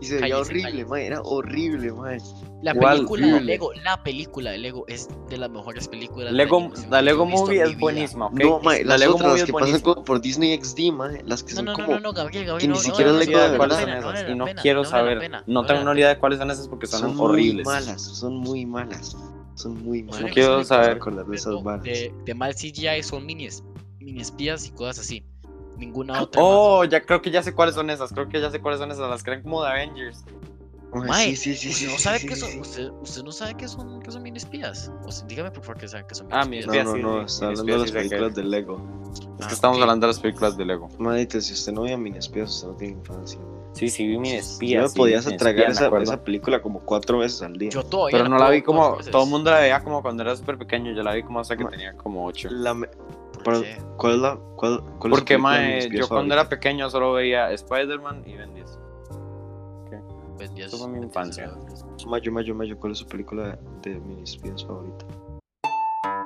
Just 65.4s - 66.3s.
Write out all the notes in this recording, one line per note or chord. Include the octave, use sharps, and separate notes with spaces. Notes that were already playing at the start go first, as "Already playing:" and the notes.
A5
G2